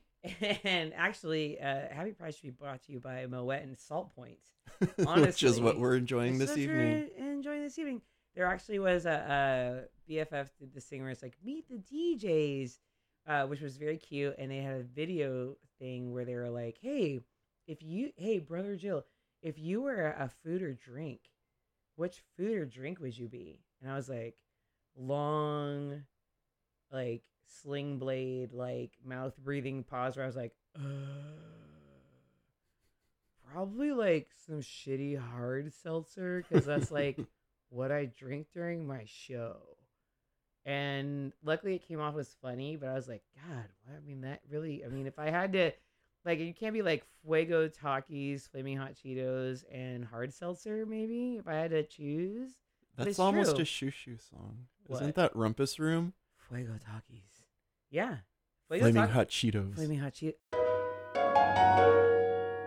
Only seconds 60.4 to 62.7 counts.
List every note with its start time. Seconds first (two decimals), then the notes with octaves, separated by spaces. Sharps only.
60.53 B4 D#5
61.15 C#5 F5
61.35 F5 G#5
61.56 F#5 A#5
61.77 A#4 C#5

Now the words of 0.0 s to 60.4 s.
and actually, uh, Happy Pride should be brought to you by Moet and Salt Point. Honestly, Which is what we're enjoying this evening. enjoying this evening. There actually was a, a BFF did this thing where it's like meet the DJs, uh, which was very cute, and they had a video thing where they were like, "Hey, if you, hey, brother Jill, if you were a food or drink, which food or drink would you be?" And I was like, long, like sling blade, like mouth breathing pause where I was like, uh, probably like some shitty hard seltzer because that's like what I drink during my show. And luckily, it came off as funny, but I was like, God, what? I mean, that really, I mean, if I had to, like, you can't be like Fuego Takis, Flaming Hot Cheetos, and hard seltzer, maybe, if I had to choose. That's almost true. a Xiu Xiu song. Isn't that Rumpus Room? Fuego Takis. Yeah. Fuego Flaming Hot Cheetos. Flaming Hot Cheetos.